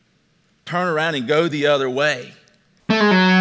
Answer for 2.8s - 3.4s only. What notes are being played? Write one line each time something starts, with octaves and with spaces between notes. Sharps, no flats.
A3
G#3
F#3